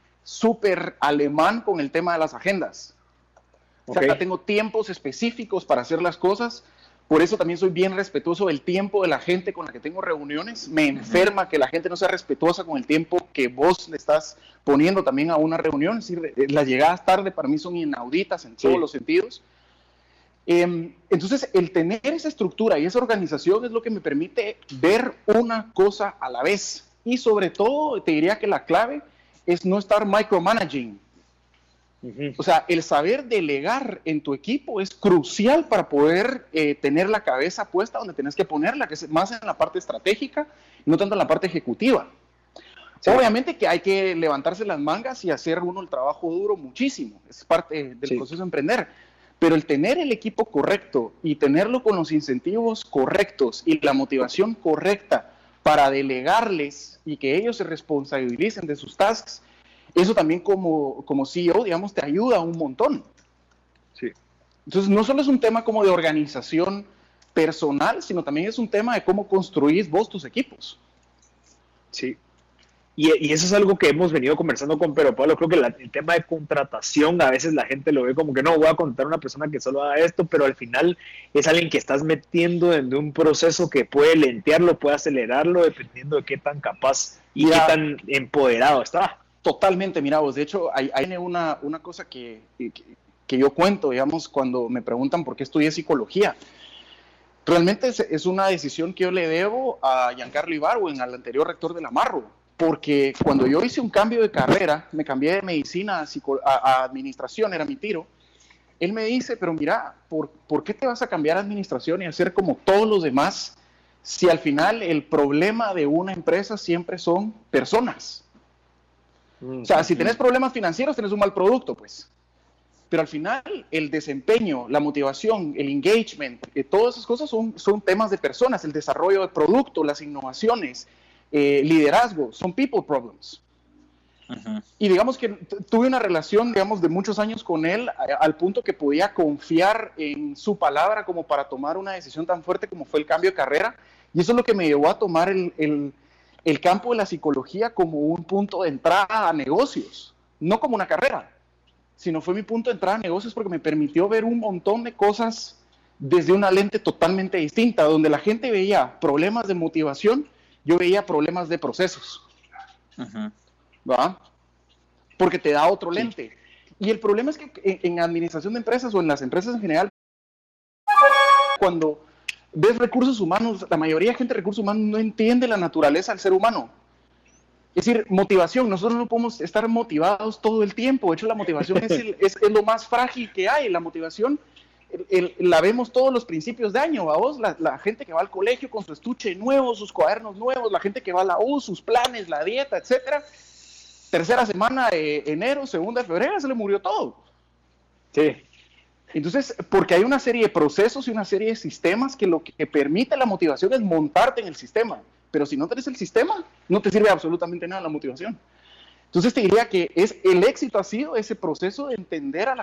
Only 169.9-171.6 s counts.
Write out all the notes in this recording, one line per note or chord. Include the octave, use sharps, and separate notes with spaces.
G#5
D6
C#5
C#6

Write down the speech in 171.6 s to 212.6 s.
cuando ves recursos humanos, la mayoría de gente de recursos humanos no entiende la naturaleza del ser humano. Es decir, motivación, nosotros no podemos estar motivados todo el tiempo. De hecho, la motivación es, es, es, lo más frágil que hay. La motivación la vemos todos los principios de año, a vos, la, gente que va al colegio con su estuche nuevo, sus cuadernos nuevos, la gente que va a la U, sus planes, la dieta, etcétera. Tercera semana de enero, segunda de febrero, se le murió todo. Sí. Entonces, porque hay una serie de procesos y una serie de sistemas que lo que permite la motivación es montarte en el sistema. Pero si no tenés el sistema, no te sirve absolutamente nada la motivación. Entonces te diría que es, el éxito ha sido ese proceso de entender a la